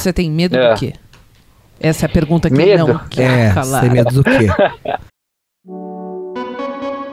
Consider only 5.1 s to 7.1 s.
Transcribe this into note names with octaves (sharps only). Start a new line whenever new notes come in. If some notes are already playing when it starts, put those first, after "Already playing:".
F#3 A3 D4 F#4
B3
C#4
C#4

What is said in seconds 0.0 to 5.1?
você tem medo É. do quê? Essa é a pergunta que Medo? não quer É, calar. tem medo do quê?